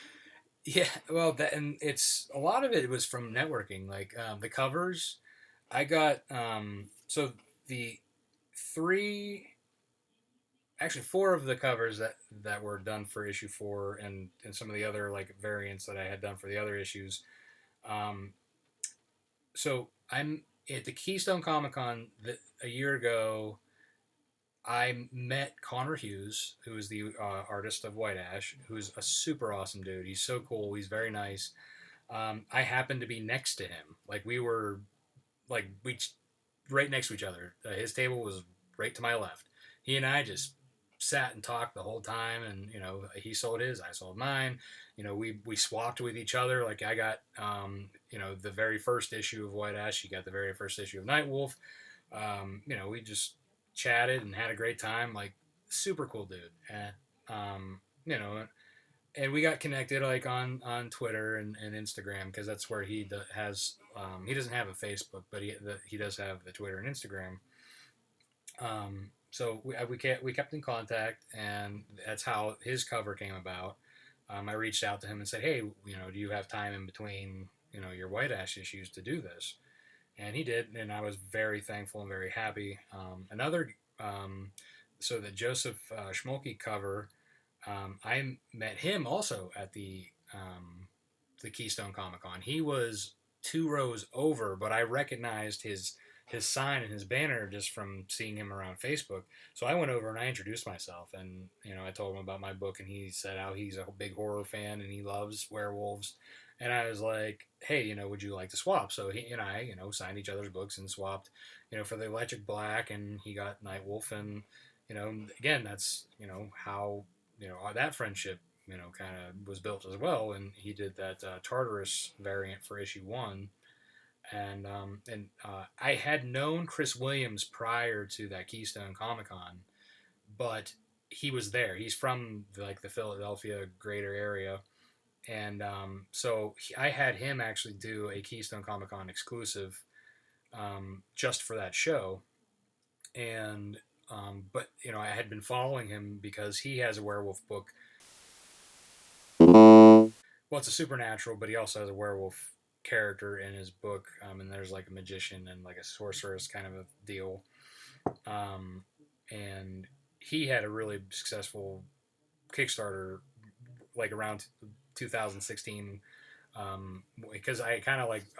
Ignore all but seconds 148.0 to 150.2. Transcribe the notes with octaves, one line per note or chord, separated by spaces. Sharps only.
E2
F2
A2